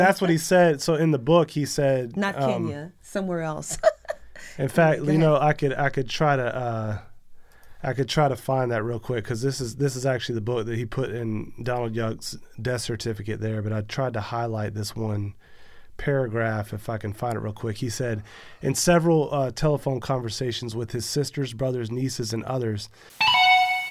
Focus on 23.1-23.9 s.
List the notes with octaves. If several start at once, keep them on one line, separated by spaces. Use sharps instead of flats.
A5
B5
F#5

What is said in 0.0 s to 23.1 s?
That's what he said. So in the book, he said, not um, Kenya, somewhere else. In fact, you know, I could I could try to uh, I could try to find that real quick because this is this is actually the book that he put in Donald Young's death certificate there. But I tried to highlight this one paragraph, if I can find it real quick. He said, In several uh, telephone conversations with his sisters, brothers, nieces, and others,